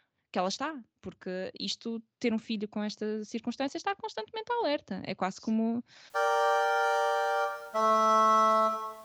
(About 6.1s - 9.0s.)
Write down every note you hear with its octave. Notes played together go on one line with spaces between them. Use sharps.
A#4 D5 G5
A3 E5